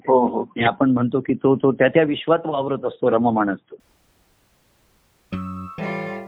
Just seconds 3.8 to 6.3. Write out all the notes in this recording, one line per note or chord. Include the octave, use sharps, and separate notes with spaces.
F#2 F#3 C#6 D#6 E6
A2 E3 G3 F4